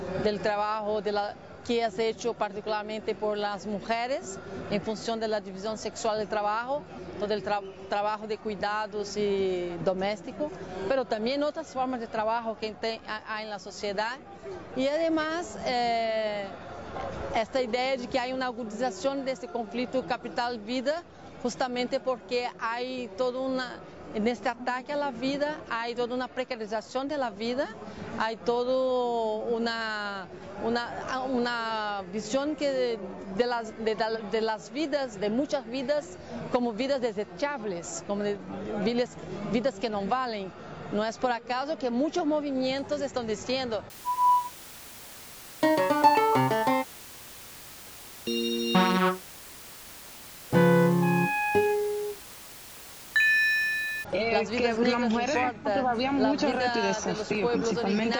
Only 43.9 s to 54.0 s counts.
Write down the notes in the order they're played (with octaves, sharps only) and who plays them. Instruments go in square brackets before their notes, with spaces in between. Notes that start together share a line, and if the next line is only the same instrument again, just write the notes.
[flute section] B5
[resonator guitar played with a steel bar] D#4
F#3
D4
A5
A4
C3
A3
C4
[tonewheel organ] A#3 F4 A#4
[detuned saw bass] F#3
[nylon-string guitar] C#3 F3 [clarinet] B4
[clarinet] G#5
[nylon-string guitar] G#4
[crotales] A6 D#7